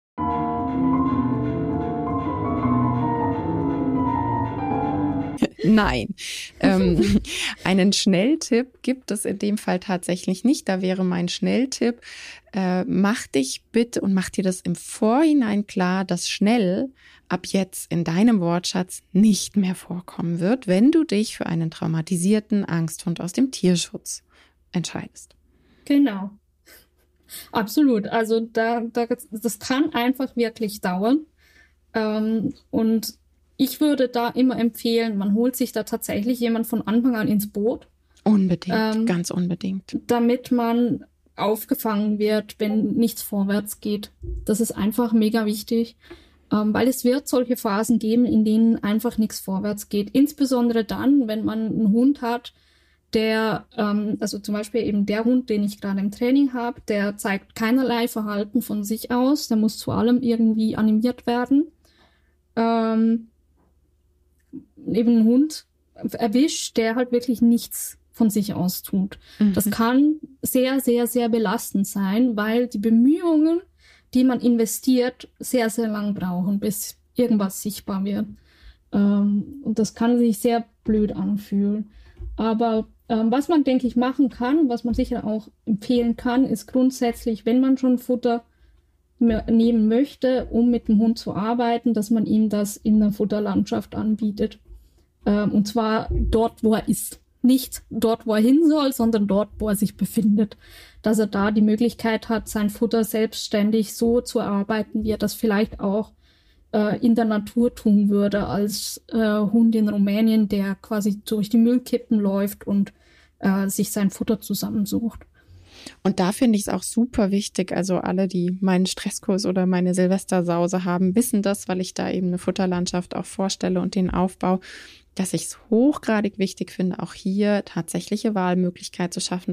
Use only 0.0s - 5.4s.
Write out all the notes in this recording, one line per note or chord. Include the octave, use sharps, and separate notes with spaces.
D#2 B5
D#3
C2
C3 E3
B5
C#2 C6
B2
D2
C#3 E3
D#2
D3
A1 C6
G#2 D#3 B5
B1 C#6
B2 C6
D#2 B5
D#3 A#5
A#5
A1 A5
G#2 E3
C#2
C3 D#3
A#1 B5
A#5
A#2 A5
A#5
A1
G2 D3
G5
G1 G#5
G2 D3
A1